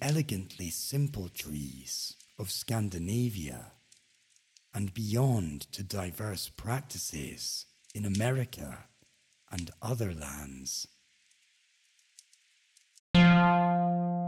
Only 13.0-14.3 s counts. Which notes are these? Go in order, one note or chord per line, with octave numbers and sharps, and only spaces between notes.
F3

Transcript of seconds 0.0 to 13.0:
elegantly simple trees of Scandinavia and beyond to diverse practices in America and other lands.